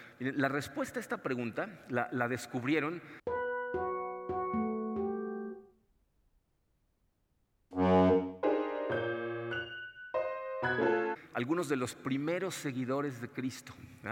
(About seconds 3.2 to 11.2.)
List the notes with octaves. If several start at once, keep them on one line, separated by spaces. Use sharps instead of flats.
B4
F#4
F#4
A3
G4
F#2
D4 D#4 G4 G#4 A#4 C5
A#2 C#5 G6
F#6 F7
C5 D#5
B2 F#4 B5 F#6 G#6
A3 C#4 F4 A4